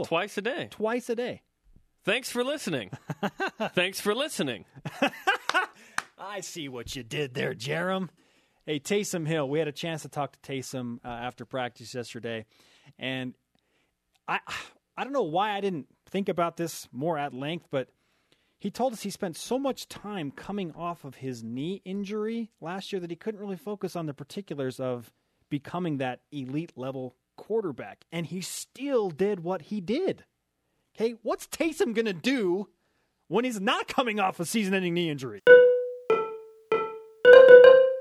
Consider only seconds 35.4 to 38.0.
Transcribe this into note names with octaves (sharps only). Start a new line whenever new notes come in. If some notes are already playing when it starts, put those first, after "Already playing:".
B4
A4
A4
B4
C5
B4
C5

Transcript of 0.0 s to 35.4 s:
Twice a day. Twice a day. Thanks for listening. Thanks for listening. I see what you did there, Jarom. Hey, Taysom Hill. We had a chance to talk to Taysom uh, after practice yesterday, and I I don't know why I didn't think about this more at length, but he told us he spent so much time coming off of his knee injury last year that he couldn't really focus on the particulars of becoming that elite level quarterback, and he still did what he did. Okay, what's Taysom gonna do when he's not coming off a season-ending knee injury?